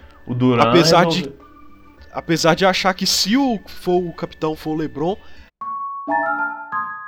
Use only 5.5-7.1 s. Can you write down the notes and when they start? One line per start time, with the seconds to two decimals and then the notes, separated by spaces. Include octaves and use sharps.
5.61 C#6
6.07 D4 E5 G#5 A#5 A6
6.23 E6 F6
6.39 A5
6.72 C6 D#6 G#6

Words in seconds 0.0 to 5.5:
O Durant apesar resolve... de apesar de achar que se o, for o capitão for o LeBron,